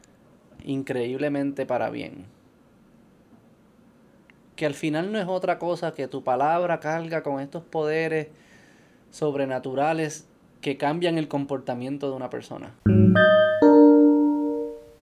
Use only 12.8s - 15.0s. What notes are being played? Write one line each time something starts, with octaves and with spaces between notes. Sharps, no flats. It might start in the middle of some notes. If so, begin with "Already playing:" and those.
G#2 F#3
D#5 G6 A6
D4 A#4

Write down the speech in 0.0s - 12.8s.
increíblemente para bien, que al final no es otra cosa que tu palabra carga con estos poderes sobrenaturales que cambian el comportamiento de una persona.